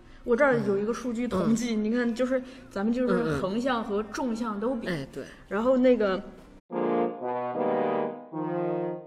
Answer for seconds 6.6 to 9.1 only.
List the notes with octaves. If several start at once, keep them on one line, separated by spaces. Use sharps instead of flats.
D3 F3 G#3 A#3
B2
B2 D#3 G3 G#3 A#3 B3
D#3 F3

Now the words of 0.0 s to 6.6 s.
我这儿有一个数据统计，你看，就是咱们就嗯是嗯横向和纵向都比，哎，对，然后那个